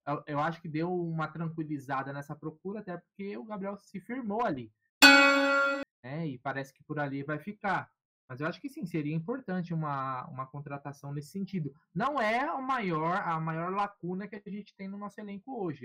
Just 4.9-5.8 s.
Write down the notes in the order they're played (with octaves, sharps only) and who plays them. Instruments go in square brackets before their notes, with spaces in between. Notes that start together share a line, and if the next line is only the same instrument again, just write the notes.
[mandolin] C#4 F#6